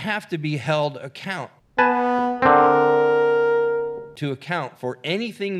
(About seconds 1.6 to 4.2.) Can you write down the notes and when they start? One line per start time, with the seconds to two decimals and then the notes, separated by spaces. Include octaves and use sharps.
1.78 B3 B4 G#5 A5
2.42 D3 C4 A#4